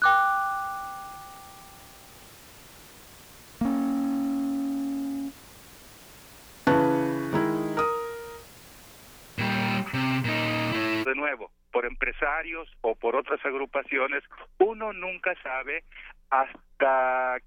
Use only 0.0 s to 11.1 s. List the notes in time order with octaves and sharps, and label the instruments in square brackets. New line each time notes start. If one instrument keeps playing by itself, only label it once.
[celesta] G5 D6 F#6
[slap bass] A#3 C#4
[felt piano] C#3 E3 B4 A5 C#6 F#6
D#3 G#3 D#4 E4
A#4 D#6
[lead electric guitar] A#2 G3
C3
A#2 D#4
A3 E4